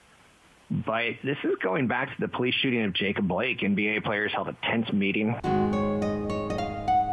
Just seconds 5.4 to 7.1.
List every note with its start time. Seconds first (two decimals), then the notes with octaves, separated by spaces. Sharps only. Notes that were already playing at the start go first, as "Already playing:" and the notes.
5.43 G#2 D#3 G#3 C4 F#4
5.73 C#5
6.02 D#5
6.30 C#5
6.50 D#5
6.58 F5
6.88 F#5